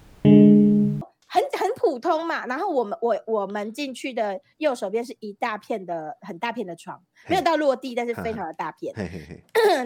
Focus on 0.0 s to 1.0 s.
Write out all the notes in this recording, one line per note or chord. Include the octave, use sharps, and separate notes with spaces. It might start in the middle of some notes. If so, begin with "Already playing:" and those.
D3 G#3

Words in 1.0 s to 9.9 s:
很很普通嘛，然后我们我我们进去的右手边是一大片的很大片的床，没有到落地，但是非常的大片。嘿嘿嘿。